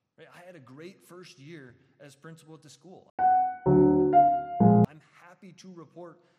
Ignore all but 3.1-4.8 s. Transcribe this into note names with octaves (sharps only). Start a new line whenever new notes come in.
F#5
D2 D3 F#3
F5
A#2 F3 G#3